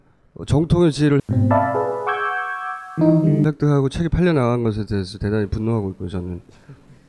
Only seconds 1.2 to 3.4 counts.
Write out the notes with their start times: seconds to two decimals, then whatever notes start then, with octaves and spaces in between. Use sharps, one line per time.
1.29 G#2 B2 C4
1.51 D5 E5 F5 A5 B5
1.75 G#4 B4
2.07 F#5 C#6 D6 E6 G6 G#6
2.98 D#3 E3 D#4
3.24 D3 G3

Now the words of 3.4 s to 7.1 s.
획득하고 책이 팔려 나간 것에 대해서 대단히 분노하고 있고 저는